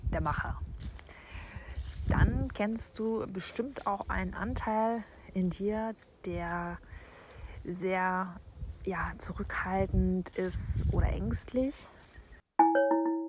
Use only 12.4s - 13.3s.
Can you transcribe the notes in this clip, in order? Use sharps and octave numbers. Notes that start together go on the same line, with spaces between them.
E4 G#5
C#5
E4
E4